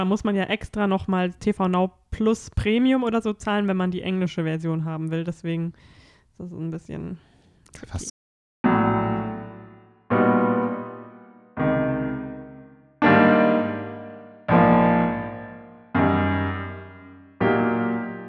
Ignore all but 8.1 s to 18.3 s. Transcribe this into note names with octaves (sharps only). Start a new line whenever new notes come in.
A#1 A2 F#3
A#2 G3 B3 D#4 F#4
C#2 C3 D#3
G#2 D#3 G3 A#3 D4
A#1 G#2 F3 A#3
F#2 D#3 G3
A#2 F#3 A#3 D#4 G4